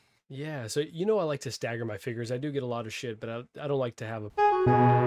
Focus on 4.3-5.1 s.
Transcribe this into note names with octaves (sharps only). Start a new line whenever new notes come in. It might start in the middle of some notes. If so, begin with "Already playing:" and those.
G#4
F#4
B2 G#4